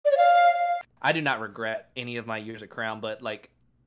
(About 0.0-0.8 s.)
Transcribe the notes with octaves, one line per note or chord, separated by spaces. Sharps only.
D5
C#5
F5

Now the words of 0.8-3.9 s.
I do not regret any of my years at Crown, but like